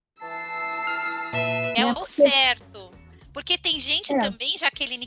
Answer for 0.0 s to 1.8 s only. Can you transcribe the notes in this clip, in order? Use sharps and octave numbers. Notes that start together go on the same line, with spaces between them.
E3 A5 E6 C7
F6
A#2 B4 E5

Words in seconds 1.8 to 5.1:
é né? é o Porque... certo. Porque tem gente é. também, Jaqueline,